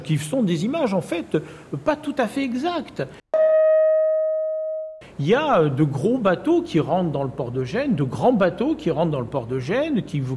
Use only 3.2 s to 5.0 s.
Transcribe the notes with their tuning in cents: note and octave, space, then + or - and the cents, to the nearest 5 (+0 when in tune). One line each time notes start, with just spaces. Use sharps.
D#5 +20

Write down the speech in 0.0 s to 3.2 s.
qui sont des images en fait pas tout à fait exactes.